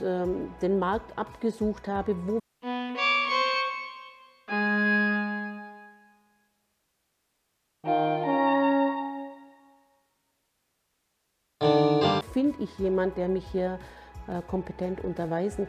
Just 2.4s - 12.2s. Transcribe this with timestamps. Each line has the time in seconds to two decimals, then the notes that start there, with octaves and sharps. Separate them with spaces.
2.63 B3
2.96 C#5 D6
3.26 C5 C#6
4.49 G#3 G#5
7.86 D#3 F4 G5
8.26 C#4 A#5
11.61 D3 D#3 D4
12.01 G3 A#3 D4 G4 C5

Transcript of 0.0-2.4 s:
ähm, den Markt abgesucht habe, wo